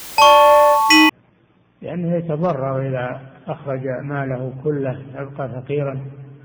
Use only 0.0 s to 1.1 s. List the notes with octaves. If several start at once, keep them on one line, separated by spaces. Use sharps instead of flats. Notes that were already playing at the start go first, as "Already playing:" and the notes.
D5 A5 C#6
D#4 B6 D#7 F#7